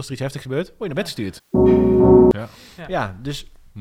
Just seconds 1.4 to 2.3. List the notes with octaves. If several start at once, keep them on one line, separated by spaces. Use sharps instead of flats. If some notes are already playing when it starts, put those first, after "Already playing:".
C#2 B2 F#3 F#4
C#2 B2 F#3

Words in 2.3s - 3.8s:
Ja. Ja. Ja, dus Hm.